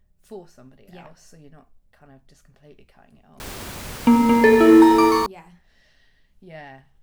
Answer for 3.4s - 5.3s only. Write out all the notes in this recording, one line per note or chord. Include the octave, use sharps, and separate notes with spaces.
A#3
A#3
A4
E4
A#5
D6
C#6